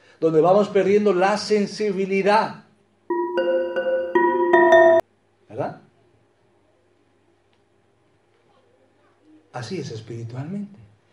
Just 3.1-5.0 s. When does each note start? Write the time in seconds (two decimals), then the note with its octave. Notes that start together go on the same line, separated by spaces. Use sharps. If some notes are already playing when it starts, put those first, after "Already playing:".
Already playing: F4
3.37 C5
3.76 C5
4.15 F4
4.53 F4 E5
4.72 E5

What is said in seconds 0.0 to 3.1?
donde vamos perdiendo la sensibilidad.